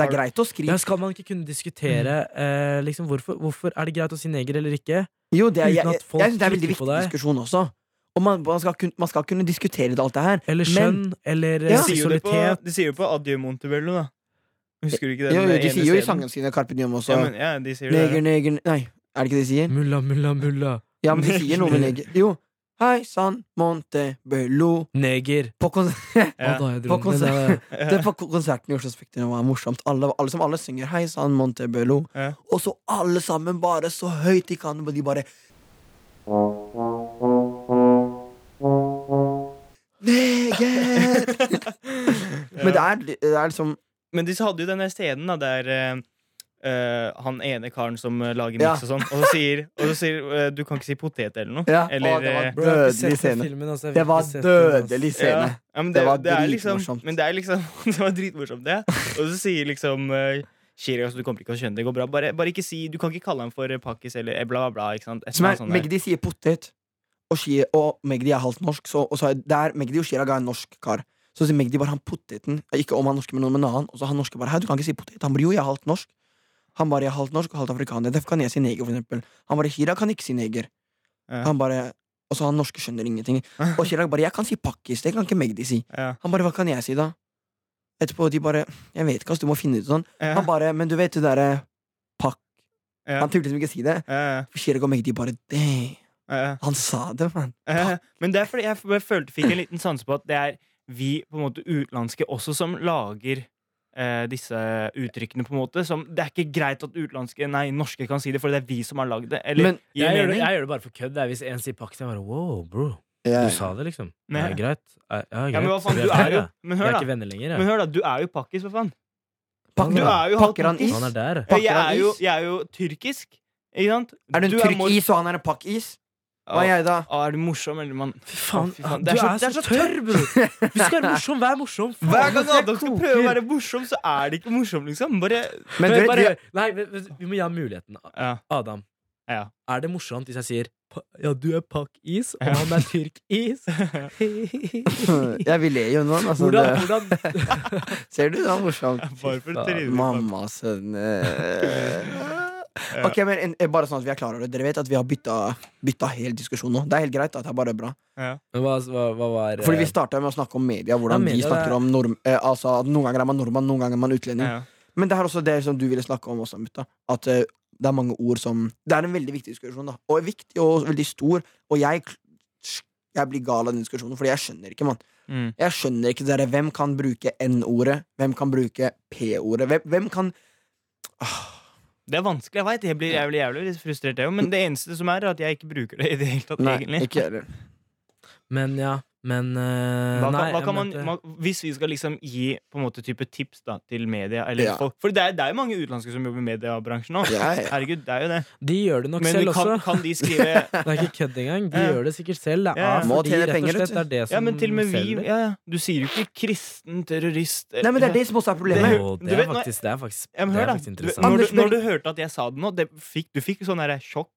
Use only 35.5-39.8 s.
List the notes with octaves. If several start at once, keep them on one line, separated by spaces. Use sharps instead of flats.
G#2
A#2
B2
B2
C#3
C#3